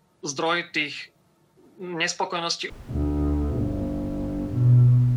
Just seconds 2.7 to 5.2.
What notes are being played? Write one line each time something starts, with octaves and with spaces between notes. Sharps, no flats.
D2
G1
B2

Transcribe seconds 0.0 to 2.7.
zdroj tých nespokojnosti